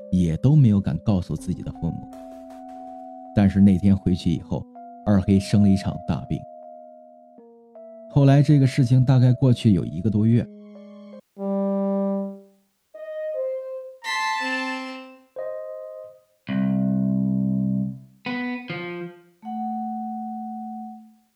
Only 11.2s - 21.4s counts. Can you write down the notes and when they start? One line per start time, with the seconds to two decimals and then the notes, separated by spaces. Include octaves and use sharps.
11.39 G3
12.95 D#5
13.35 C5
14.05 A5 C6 B6
14.40 C4 E7
15.36 C5 D#5
16.49 C2
18.26 B3
18.70 F3
19.42 A3 F#5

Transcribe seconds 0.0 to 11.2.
也都没有敢告诉自己的父母。但是那天回去以后，二黑生了一场大病。后来这个事情大概过去有一个多月。